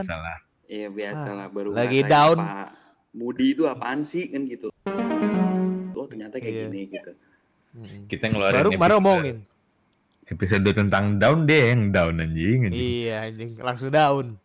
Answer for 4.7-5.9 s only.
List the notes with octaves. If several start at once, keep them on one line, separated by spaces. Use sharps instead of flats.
G3
A#3
D#4
G#3
F#3